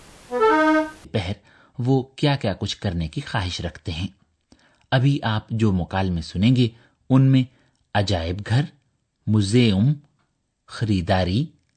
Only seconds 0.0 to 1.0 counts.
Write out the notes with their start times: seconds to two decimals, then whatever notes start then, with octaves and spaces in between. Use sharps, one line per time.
0.31 B3
0.40 A4
0.48 D#4